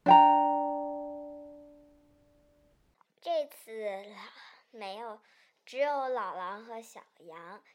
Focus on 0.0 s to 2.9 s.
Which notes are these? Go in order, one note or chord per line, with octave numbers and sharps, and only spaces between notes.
D4 G5 A#5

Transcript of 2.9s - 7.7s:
这次老没有，只有老狼和小羊。